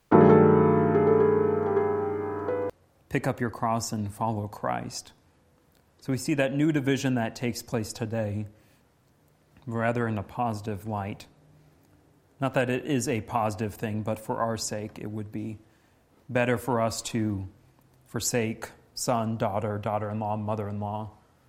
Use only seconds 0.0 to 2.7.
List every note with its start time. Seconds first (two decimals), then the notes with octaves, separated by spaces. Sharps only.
0.11 G2 D#3 F#3 A3 A4
0.21 G#4
0.29 A4
0.95 G#4
1.07 A4
1.20 G#4
1.66 G4
1.76 G#4
2.48 B4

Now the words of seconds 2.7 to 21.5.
pick up your cross and follow Christ. So we see that new division that takes place today rather in a positive light. Not that it is a positive thing, but for our sake, it would be better for us to forsake son, daughter, daughter in law, mother in law,